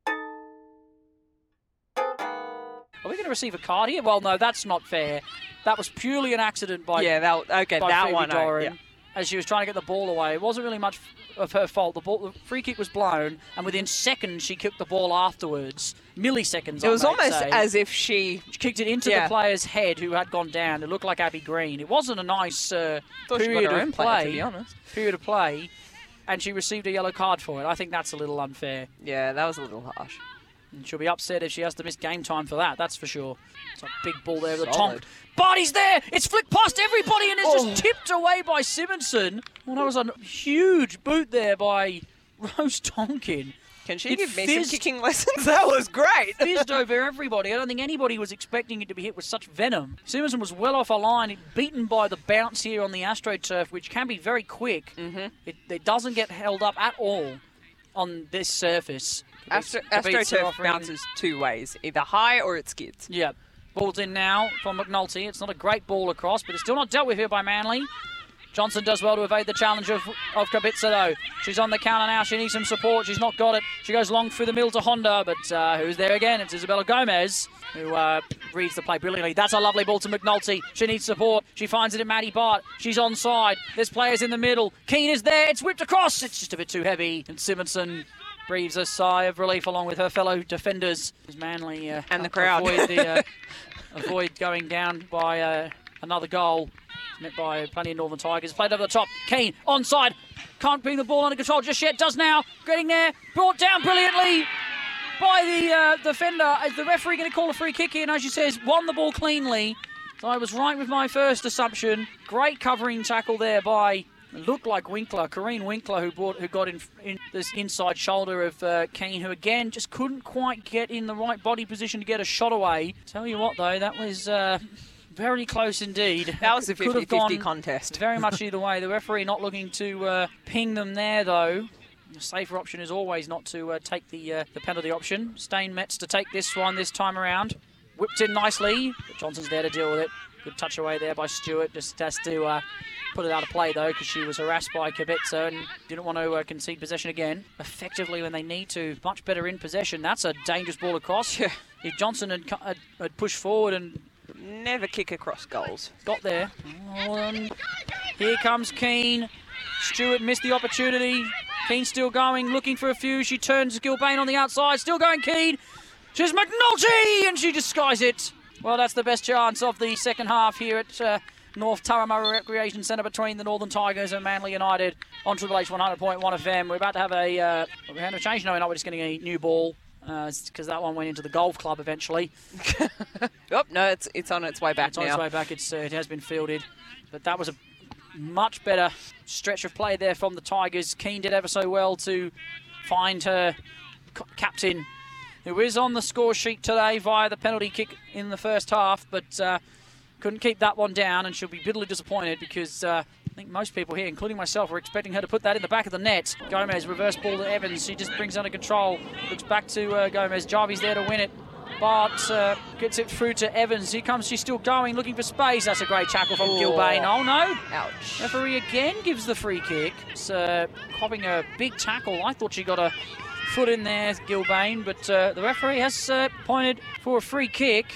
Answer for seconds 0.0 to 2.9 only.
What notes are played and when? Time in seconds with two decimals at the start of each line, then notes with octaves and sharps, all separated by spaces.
0.07 D#4 A4 A5
1.96 B3 C4 G#4 A4
2.19 D#3 G#3 A#3 B3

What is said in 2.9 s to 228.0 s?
Are we going to receive a card here? Well, no, that's not fair. That was purely an accident by yeah, that, okay, by that Phoebe one. I- yeah. as she was trying to get the ball away. It wasn't really much of her fault. The, ball, the free kick was blown, and within seconds she kicked the ball afterwards. Milliseconds. It was almost say. as if she she kicked it into Yeah. the player's head who had gone down. It looked like Abby Green. It wasn't a nice uh, thought she got period of play. to be honest. Period of play, and she received a yellow card for it. I think that's a little unfair. Yeah, that was a little harsh. And she'll be upset if she has to miss game time for that, that's for sure. It's a big ball there with a Solid. tonk. Body's there! It's flicked past everybody and it's Oh. just tipped away by Simonson. Well, that was a huge boot there by Rose Tonkin. Can she It give me fizzed. some kicking lessons? That was great. Fizzed over everybody. I don't think anybody was expecting it to be hit with such venom. Simonson was well off a line, beaten by the bounce here on the AstroTurf, which can be very quick. Mm-hmm. It, it doesn't get held up at all on this surface. Astro, AstroTurf bounces two ways, either high or it skids. Yeah. Ball's in now from McNulty. It's not a great ball across, but it's still not dealt with here by Manly. Johnson does well to evade the challenge of, of Kubica, though. She's on the counter now. She needs some support. She's not got it. She goes long through the middle to Honda, but uh, who's there again? It's Isabella Gomez, who uh, reads the play brilliantly. That's a lovely ball to McNulty. She needs support. She finds it in Maddie Bart. She's onside. This players in the middle. Keane is there. It's whipped across. It's just a bit too heavy. And Simonson breathes a sigh of relief along with her fellow defenders. Manly uh, And the crowd. avoid, the, uh, avoid going down by uh, another goal. Met by plenty of Northern Tigers. Played over the top. Keane onside. Can't bring the ball under control just yet. Does now. Getting there. Brought down brilliantly by the uh, defender. Is the referee going to call a free kick here? And as she says, won the ball cleanly. So I was right with my first assumption. Great covering tackle there by looked like Winkler, Corrine Winkler, who brought, who got in, in this inside shoulder of uh, Keane, who again just couldn't quite get in the right body position to get a shot away. Tell you what, though, that was uh, very close indeed. That was a 50-50 contest. Very much either way. The referee not looking to uh, ping them there, though. The safer option is always not to uh, take the uh, the penalty option. Steinmetz to take this one this time around. Whipped in nicely, but Johnson's there to deal with it. Good touch away there by Stewart. Just has to uh, put it out of play though, because she was harassed by Kibitza and didn't want to uh, concede possession again. Effectively, when they need to, much better in possession. That's a dangerous ball across. Yeah. If Johnson had, had, had pushed forward and Never kick across goals. got there. And here comes Keane. Stewart missed the opportunity. Keane still going, looking for a few. She turns Gilbane on the outside. Still going Keane. She's McNulty, and she disguises it. Well, that's the best chance of the second half here at uh, North Turramurra Recreation Centre between the Northern Tigers and Manly United on Triple H 100.1 FM. We're about to have a uh, we're having a change. No, we're not. We're just getting a new ball because that one went into the golf club eventually. Oh no, it's it's on its way back It's on its way back. It's uh, it has been fielded, but that was a much better stretch of play there from the Tigers. Keane did ever so well to find her c- captain, who is on the score sheet today via the penalty kick in the first half, but uh, couldn't keep that one down, and she'll be bitterly disappointed because. I think most people here, including myself, were expecting her to put that in the back of the net. Gomez reverse ball to Evans. She just brings under control. Looks back to uh, Gomez. Jarvie's there to win it. Bart uh, gets it through to Evans. Here comes, she's still going, looking for space. That's a great tackle from Gilbane. Oh no! Ouch. Referee again gives the free kick. So uh, copping a big tackle. I thought she got a foot in there, Gilbane, but uh, the referee has uh, pointed for a free kick,